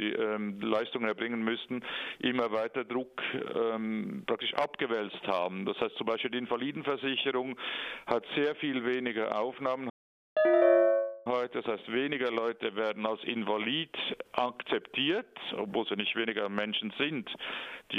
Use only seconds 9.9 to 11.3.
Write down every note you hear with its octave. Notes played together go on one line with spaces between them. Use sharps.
D#5
F4
E5
C#5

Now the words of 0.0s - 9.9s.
die ähm, Leistungen erbringen müssten, immer weiter Druck ähm, praktisch abgewälzt haben. Das heißt zum Beispiel die Invalidenversicherung hat sehr viel weniger Aufnahmen